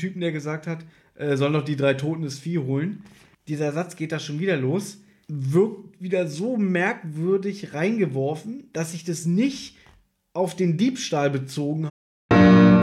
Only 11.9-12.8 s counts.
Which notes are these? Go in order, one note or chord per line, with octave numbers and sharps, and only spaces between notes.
G2 A#2 F#3 D4 D5